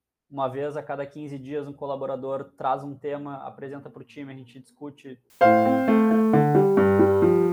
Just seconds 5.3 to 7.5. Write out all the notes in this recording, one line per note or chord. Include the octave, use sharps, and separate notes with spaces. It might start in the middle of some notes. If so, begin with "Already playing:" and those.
A2 C5 F5
C4
A3
A3
D3
G3
G2
G3
F3